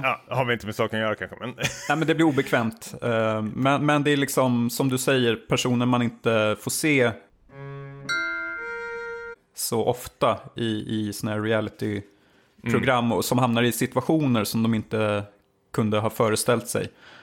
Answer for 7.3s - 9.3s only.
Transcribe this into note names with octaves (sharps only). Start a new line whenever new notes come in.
C#3
E4 F6 G6 C7
A#4